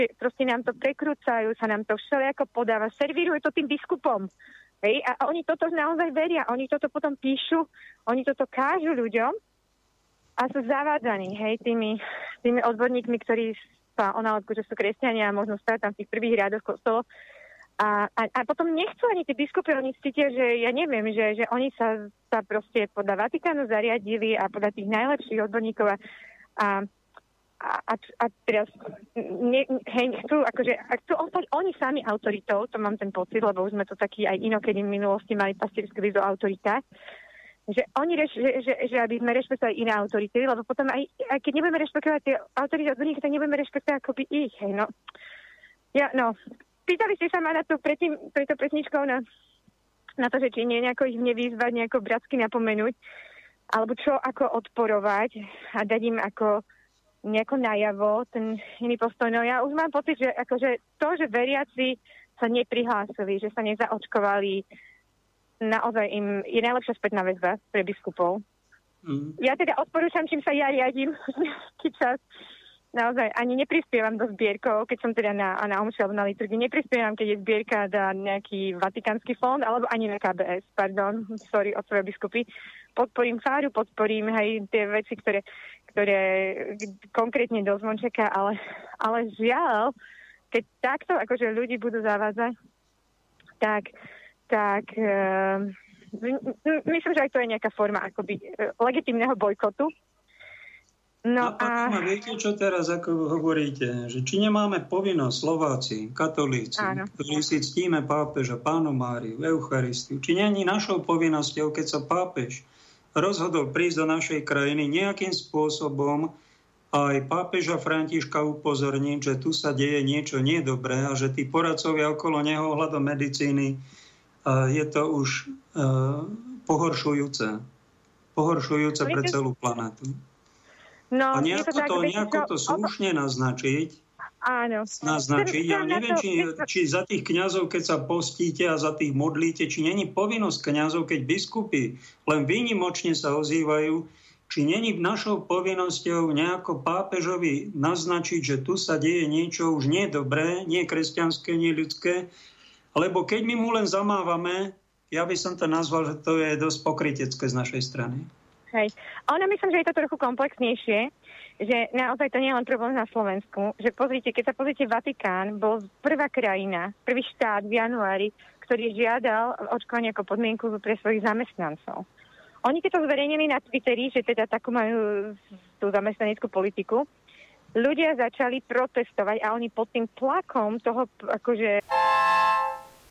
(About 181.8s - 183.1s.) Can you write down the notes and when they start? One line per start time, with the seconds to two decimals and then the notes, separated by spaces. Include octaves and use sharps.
181.92 C5 E5 G#5 A5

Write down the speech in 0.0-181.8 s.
Že proste nám to prekrúcajú, sa nám to všelijako podáva, servírujú to tým biskupom. Hej? A oni toto naozaj veria, oni toto potom píšu, oni toto kážu ľuďom a sú zavádzaní, hej, tými, tými odborníkmi, ktorí sa o nálepku, že sú kresťania a možno stáť tam v tých prvých riadoch kostolov. A, a, a potom nechcú ani tie biskupy, oni cítia, že ja neviem, že, že oni sa, sa proste podľa Vatikánu zariadili a podľa tých najlepších odborníkov a, a, a, a teraz ne, hej, chcú, akože, chcú ostať oni sami autoritou, to mám ten pocit, lebo už sme to taký aj inokedy v minulosti mali pastierský list o autoritách, že oni, reš, že, že, že aby sme rešpektovali iné autority, lebo potom aj, aj keď nebudeme rešpektovať tie autority odborníky, tak nebudeme rešpektovať akoby ich, hej, no. Ja, no, pýtali ste sa ma na to predtým, preto pesničkou na, na to, že či nie nejako ich nevyzvať, nejako bratsky napomenúť, alebo čo ako odporovať a dať im ako nejako najavo ten iný postoj. No ja už mám pocit, že akože to, že veriaci sa neprihlásili, že sa nezaočkovali, naozaj im je najlepšia spätná väzba pre biskupov. Mm. Ja teda odporúčam, čím sa ja riadím, keď sa naozaj ani neprispievam do zbierkov, keď som teda na, na omši alebo na liturgii, neprispievam, keď je zbierka na nejaký vatikánsky fond, alebo ani na KBS, pardon, sorry, od svoje biskupy. Podporím fáru, podporím aj tie veci, ktoré, ktoré konkrétne do zvončeka, ale, ale žiaľ, keď takto akože ľudí budú zavádzať, tak, tak uh, myslím, že aj to je nejaká forma akoby uh, legitimného bojkotu, No, no a... a viete, čo teraz ako hovoríte? Že či nemáme povinnosť Slováci, katolíci, Áno. ktorí si ctíme pápeža, pánu Máriu, Eucharistiu, či není našou povinnosťou, keď sa pápež rozhodol prísť do našej krajiny nejakým spôsobom aj pápeža Františka upozorniť, že tu sa deje niečo nedobré a že tí poradcovia okolo neho ohľadom medicíny je to už pohoršujúce. Pohoršujúce pre celú planetu. No, a nejako to, nejako to slušne naznačiť, Áno. Naznačiť. Ja neviem, či, či za tých kňazov, keď sa postíte a za tých modlíte, či není povinnosť kňazov, keď biskupy len výnimočne sa ozývajú, či není našou povinnosťou nejako pápežovi naznačiť, že tu sa deje niečo už nie dobré, nie kresťanské, nie ľudské, lebo keď my mu len zamávame, ja by som to nazval, že to je dosť pokrytecké z našej strany. Hej. Ono myslím, že je to trochu komplexnejšie, že naozaj to nie je len problém na Slovensku, že pozrite, keď sa pozrite Vatikán, bol prvá krajina, prvý štát v januári, ktorý žiadal očkovanie ako podmienku pre svojich zamestnancov. Oni keď to zverejnili na Twitteri, že teda takú majú tú zamestnaneckú politiku, ľudia začali protestovať a oni pod tým tlakom toho akože